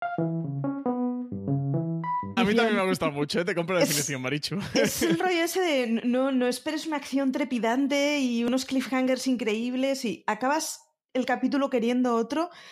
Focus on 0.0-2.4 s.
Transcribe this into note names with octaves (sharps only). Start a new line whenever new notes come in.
F5
E3
C#3
C#4
B3
G2
C#3
E3
B5
G2